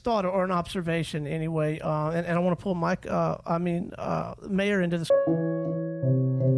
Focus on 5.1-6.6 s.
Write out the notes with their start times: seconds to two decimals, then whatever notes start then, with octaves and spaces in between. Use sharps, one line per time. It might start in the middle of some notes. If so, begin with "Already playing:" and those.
Already playing: C#5
5.27 E3
5.65 E3
6.02 C3
6.40 C3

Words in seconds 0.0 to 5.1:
thought or an observation, anyway. Uh, and, and, I want to pull Mike, uh, I mean, uh, Maher into this